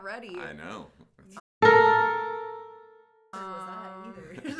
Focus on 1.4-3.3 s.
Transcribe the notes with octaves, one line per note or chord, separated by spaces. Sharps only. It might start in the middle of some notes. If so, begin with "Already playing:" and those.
A4 A#4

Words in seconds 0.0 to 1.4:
ready. I know. Neither